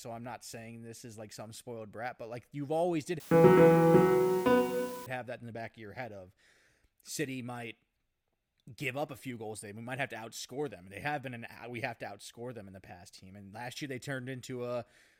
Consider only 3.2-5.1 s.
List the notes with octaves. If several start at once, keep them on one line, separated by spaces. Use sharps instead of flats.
E3
F#3
E3
F#3
B3